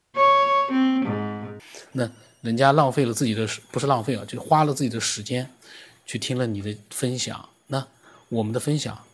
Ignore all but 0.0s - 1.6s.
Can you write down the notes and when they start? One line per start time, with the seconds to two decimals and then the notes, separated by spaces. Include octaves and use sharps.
0.16 C#5
0.72 C4
1.05 G#2